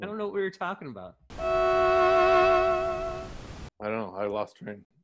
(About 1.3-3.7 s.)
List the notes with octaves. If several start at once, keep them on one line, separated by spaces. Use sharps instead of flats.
F#4 E5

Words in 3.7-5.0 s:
I don't know. I lost train.